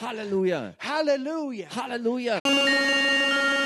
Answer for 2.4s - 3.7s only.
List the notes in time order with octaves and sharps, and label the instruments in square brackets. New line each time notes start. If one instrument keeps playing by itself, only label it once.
[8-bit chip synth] C#4 [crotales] F7
[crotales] A#6
F7
F7
F6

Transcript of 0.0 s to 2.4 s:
Halleluja. Hallelujah. Halleluja.